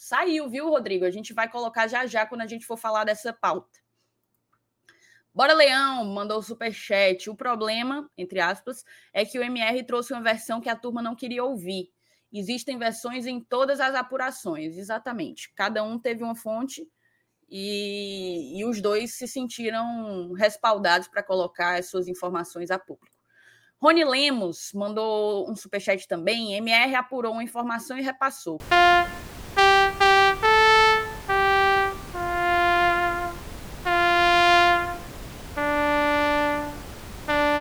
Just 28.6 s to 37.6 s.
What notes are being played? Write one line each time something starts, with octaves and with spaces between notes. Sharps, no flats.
F4
G4
G4
A4
G4
F4
F4
D4
D4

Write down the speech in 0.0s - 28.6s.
Saiu, viu, Rodrigo? A gente vai colocar já já quando a gente for falar dessa pauta. Bora Leão mandou o superchat. O problema, entre aspas, é que o MR trouxe uma versão que a turma não queria ouvir. Existem versões em todas as apurações, exatamente. Cada um teve uma fonte e, e os dois se sentiram respaldados para colocar as suas informações a público. Rony Lemos mandou um superchat também. MR apurou uma informação e repassou.